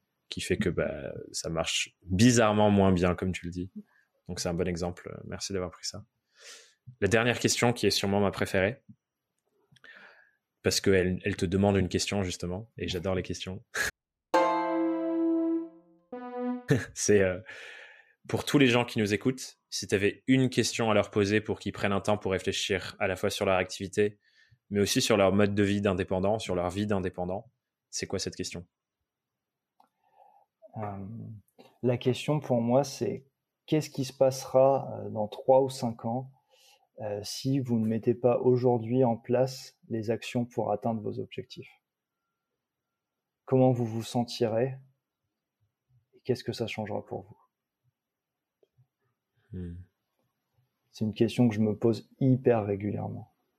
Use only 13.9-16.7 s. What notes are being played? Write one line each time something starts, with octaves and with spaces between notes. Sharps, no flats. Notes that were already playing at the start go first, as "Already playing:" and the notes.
F3 E4 C5
B3